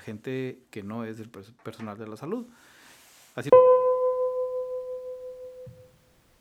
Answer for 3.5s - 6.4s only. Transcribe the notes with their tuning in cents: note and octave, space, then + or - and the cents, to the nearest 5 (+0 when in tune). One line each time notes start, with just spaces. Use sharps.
B4 +45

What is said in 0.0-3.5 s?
gente que no es del personal de la salud. Así